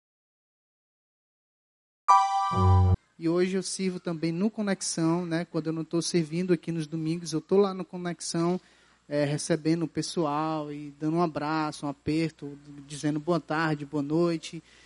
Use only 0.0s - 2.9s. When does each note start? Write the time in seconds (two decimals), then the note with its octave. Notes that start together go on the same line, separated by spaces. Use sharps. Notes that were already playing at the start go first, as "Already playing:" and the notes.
2.08 G5 B5 D6
2.53 F#2